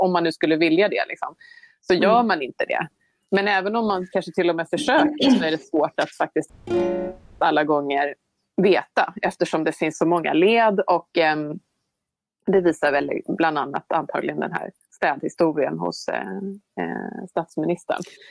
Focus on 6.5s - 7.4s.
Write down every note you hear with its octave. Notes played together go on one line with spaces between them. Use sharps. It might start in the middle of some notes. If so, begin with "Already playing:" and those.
F#3 G#3 D4 F4 G4